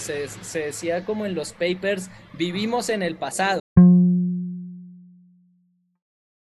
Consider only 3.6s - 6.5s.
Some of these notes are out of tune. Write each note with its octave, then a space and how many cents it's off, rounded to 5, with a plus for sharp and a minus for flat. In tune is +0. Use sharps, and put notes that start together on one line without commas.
F3 +40